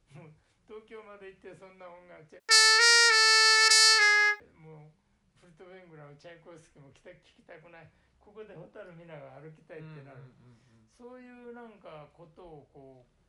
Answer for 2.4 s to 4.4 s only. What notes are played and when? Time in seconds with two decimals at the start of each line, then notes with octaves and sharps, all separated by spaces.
2.50 A4
2.79 A#4
3.10 A4
3.69 A4
3.99 G#4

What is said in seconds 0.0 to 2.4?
もう東京まで行ってそんな音楽